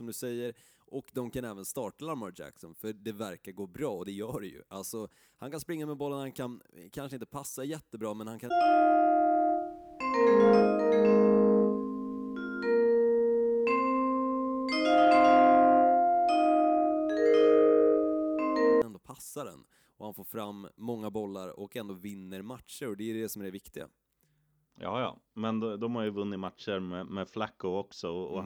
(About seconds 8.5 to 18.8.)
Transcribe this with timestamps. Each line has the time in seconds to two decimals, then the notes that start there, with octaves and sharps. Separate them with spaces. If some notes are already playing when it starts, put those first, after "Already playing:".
Already playing: F4 F5
8.61 D#4 D#5
10.00 C4 C5
10.14 A#3 A#4
10.27 G#3 G#4
10.40 F4 F5
10.53 D#4 D#5
10.79 A#3 A#4
10.92 G#3 G#4
11.05 C4
12.36 F4
12.62 A#3 A#4
13.67 C4 C5
14.69 C5
14.72 D#4 D#5
14.85 F4 F5
14.98 D#4 D#5
15.11 C4 C5
15.24 F4 F5
16.29 D#4 D#5
17.09 G#4
17.17 A#4
17.26 C5
17.34 D#4 D#5
18.39 C4 C5
18.56 A#3 A#4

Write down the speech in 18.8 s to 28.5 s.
ändå passa den. Och han får fram många bollar och ändå vinner matcher, och det är det som är det viktiga. Ja, ja, men de, de har ju vunnit matcher med, med Flacco också och Mm.